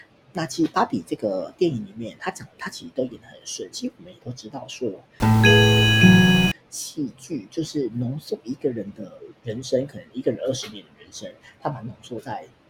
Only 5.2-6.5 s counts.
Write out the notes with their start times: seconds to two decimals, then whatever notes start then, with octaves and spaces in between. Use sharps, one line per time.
5.22 A2
5.44 G#4 B4 F5 G#6 D#7 F#7
6.01 C3 E3 F#3 D#7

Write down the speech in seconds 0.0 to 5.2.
那其实芭比这个电影里面，他讲他其实都演得很顺。其实我们也都知道说，